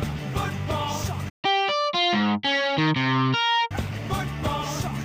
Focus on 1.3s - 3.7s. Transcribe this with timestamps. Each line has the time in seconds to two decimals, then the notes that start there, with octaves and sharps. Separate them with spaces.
1.45 G4
1.69 D5
1.94 F4
2.13 G#2
2.44 C#4
2.78 D#3
2.96 C3
3.34 A#4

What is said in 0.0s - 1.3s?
football,